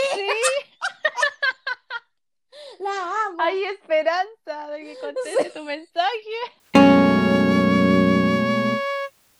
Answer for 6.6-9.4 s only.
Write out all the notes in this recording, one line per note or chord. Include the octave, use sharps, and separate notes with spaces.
F#2 B2 G#3 A3 C#4 C#5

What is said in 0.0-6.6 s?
Sí. la amo. Hay esperanza de que conteste tu mensaje.